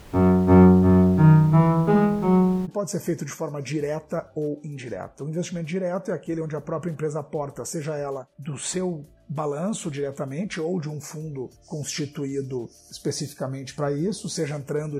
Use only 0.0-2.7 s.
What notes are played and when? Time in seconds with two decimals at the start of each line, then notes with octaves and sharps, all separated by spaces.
0.14 F#2
0.48 F#2
0.83 F#2
1.18 D#3
1.53 E3
1.88 G#3
2.22 F#3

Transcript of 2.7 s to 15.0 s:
pode ser feito de forma direta ou indireta. O investimento direto é aquele onde a própria empresa aporta, seja ela do seu balanço diretamente ou de um fundo constituído especificamente para isso, seja entrando